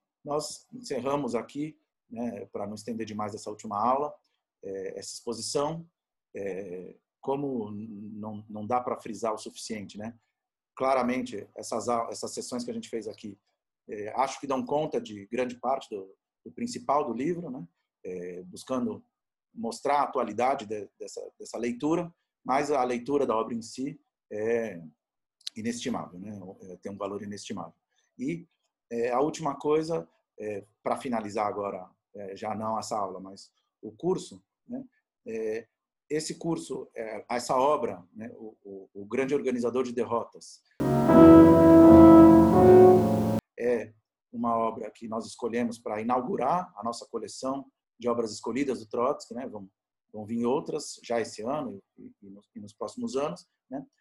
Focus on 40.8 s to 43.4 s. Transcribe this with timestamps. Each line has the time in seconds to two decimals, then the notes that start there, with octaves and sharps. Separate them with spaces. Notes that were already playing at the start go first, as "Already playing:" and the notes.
Already playing: C#2 C#3 F#3 A#3 D#4
41.08 F#1 E2 C#3 F#3 B3 E4
41.44 E4
41.80 F1 E2 C#3 F3 A3
42.52 A#1 A2 F3 G#3 C#4 F#4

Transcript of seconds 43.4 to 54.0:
é uma obra que nós escolhemos para inaugurar a nossa coleção de obras escolhidas do Trotsky, né? Vão, vão vir outras já esse ano e, e, nos, e nos, próximos anos, né?